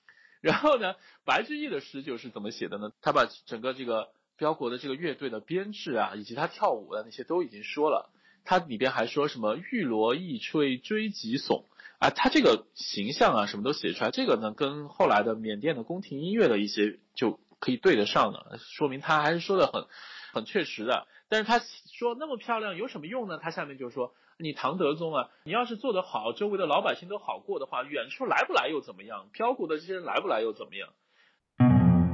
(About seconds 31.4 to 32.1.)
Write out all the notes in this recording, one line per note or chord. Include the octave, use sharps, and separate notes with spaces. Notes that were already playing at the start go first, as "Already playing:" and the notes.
B2
F#2
F2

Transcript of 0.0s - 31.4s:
然后呢，白居易的诗就是怎么写的呢？他把整个这个标国的这个乐队的编制啊，以及他跳舞的那些都已经说了。他里边还说什么玉罗一吹追急耸啊，他这个形象啊，什么都写出来。这个呢，跟后来的缅甸的宫廷音乐的一些就。可以对得上了，说明他还是说的很很确实的。但是他说那么漂亮有什么用呢？他下面就说你唐德宗啊，你要是做得好，周围的老百姓都好过的话，远处来不来又怎么样？漂国的这些人来不来又怎么样？